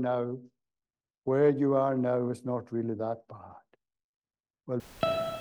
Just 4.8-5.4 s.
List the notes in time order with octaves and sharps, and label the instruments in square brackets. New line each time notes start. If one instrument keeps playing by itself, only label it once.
[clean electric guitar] E5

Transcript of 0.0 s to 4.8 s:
now, where you are now, is not really that bad. Well,